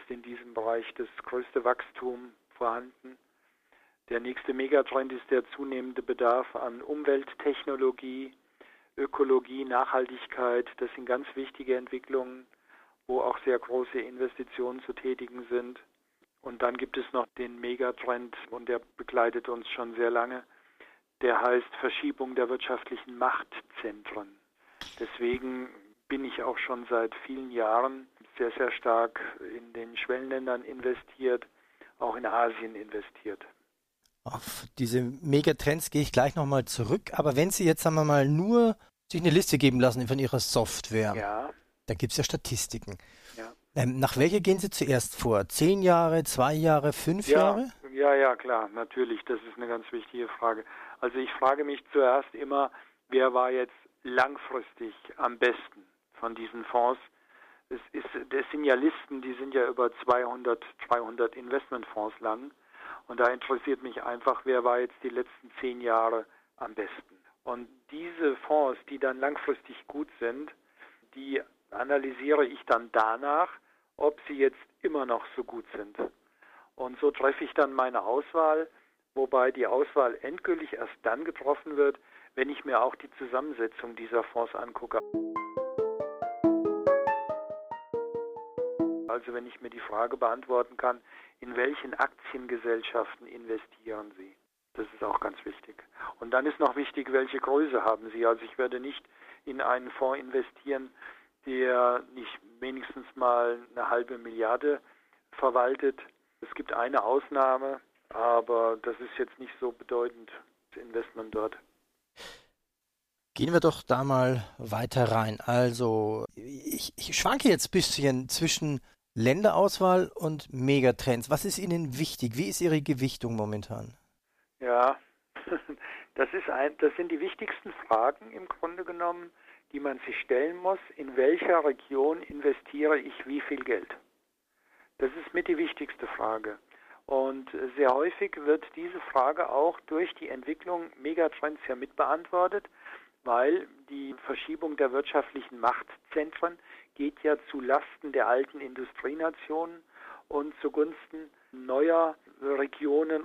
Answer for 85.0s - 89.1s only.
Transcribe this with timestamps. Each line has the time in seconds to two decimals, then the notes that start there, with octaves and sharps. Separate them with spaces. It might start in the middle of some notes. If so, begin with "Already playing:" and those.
Already playing: G#4
85.14 E4
85.36 C6
85.57 C5
85.78 A4
86.00 D5
86.22 F5
86.44 E4
86.65 G#4
86.87 C#5
87.07 A5
87.29 D#5
87.50 D#5
87.71 A#5
87.94 A#4
88.15 A#4
88.36 A5
88.58 B4
88.80 E4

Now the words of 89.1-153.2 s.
also wenn ich mir die Frage beantworten kann, in welchen Aktiengesellschaften investieren Sie. Das ist auch ganz wichtig. Und dann ist noch wichtig, welche Größe haben Sie. Also ich werde nicht in einen Fonds investieren, der nicht wenigstens mal eine halbe Milliarde verwaltet. Es gibt eine Ausnahme, aber das ist jetzt nicht so bedeutend, das Investment dort. Gehen wir doch da mal weiter rein. Also, ich, ich schwanke jetzt ein bisschen zwischen Länderauswahl und Megatrends. Was ist Ihnen wichtig? Wie ist Ihre Gewichtung momentan? Ja, das, ist ein, das sind die wichtigsten Fragen im Grunde genommen, die man sich stellen muss. In welcher Region investiere ich wie viel Geld? Das ist mit die wichtigste Frage. Und sehr häufig wird diese Frage auch durch die Entwicklung Megatrends ja mitbeantwortet weil die Verschiebung der wirtschaftlichen Machtzentren geht ja zu Lasten der alten Industrienationen und zugunsten neuer Regionen